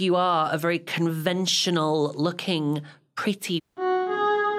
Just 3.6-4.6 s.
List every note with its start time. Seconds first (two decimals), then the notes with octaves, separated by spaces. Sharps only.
3.79 F#4
4.09 G#4